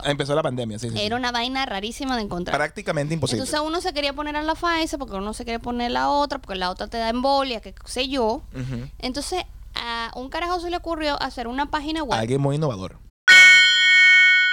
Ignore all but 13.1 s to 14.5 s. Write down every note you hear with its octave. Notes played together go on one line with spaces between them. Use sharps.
F#6 A#6 C#7 G7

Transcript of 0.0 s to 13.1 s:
Empezó la pandemia, sí, sí, sí. Era una vaina rarísima de encontrar. Prácticamente imposible. Entonces uno se quería poner a la Pfizer porque uno se quería poner la otra, porque la otra te da embolia, que sé yo. Entonces a un carajo se le ocurrió hacer una página web Alguien muy innovador.